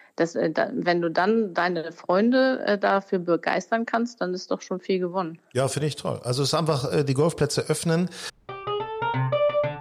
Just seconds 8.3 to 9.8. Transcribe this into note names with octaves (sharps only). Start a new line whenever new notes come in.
G4
G#4
A4
A#4
C3
D5
D5
D3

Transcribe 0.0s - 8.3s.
das, äh, wenn du dann deine Freunde äh, dafür begeistern kannst, dann ist doch schon viel gewonnen. Ja, finde ich toll. Also es ist einfach äh, die Golfplätze öffnen.